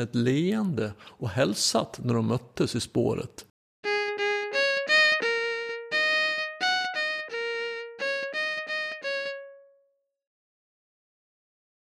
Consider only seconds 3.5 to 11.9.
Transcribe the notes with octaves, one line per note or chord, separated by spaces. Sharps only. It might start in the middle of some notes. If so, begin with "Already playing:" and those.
G#4
G#4
C#5
D#5
A#4
D#5
F#5
D#5
A#4
C#5
D#5
D#5
C#5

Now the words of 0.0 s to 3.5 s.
ett leende och hälsat när de möttes i spåret.